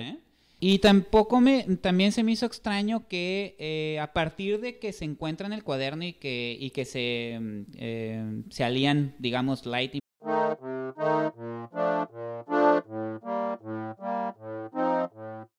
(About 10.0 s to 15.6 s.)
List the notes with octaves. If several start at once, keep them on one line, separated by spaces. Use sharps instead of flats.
D#3 A3 D#4
C3
D#3 A3 D#4
A#2
F3 A3 D4
A#2
F3 A3 D4
A2
G3 A#3
A2
G3 A#3
A2
F3 C4 D#4
A2